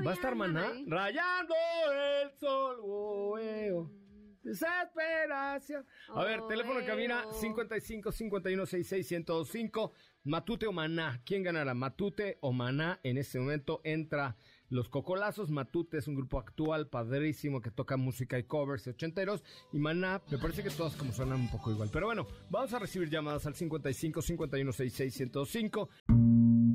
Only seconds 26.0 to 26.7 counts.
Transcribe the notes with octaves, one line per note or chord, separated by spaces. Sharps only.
A#2